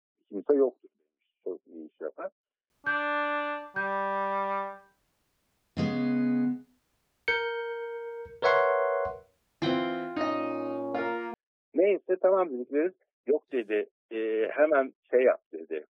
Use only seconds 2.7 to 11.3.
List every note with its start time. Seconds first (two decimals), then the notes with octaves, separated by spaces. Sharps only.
2.87 D4 G6
3.76 G3 G6
5.77 C#3 G#3 B3
7.28 A#4 G6 C#7
8.42 A#4 B4 C#5 E5 F#5 C6
9.62 E3 C4 F4 F#5 G5
10.16 A#2 C#4 D#4 D#5
10.94 A#3 F4 A#4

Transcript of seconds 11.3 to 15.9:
Neyse tamam dedikleri yok dedi. E, hemen şey yap dedi.